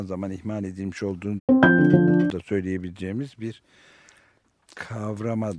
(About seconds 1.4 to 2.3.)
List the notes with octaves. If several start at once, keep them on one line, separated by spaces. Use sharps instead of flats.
C4
F3 G6
D3
F3
D4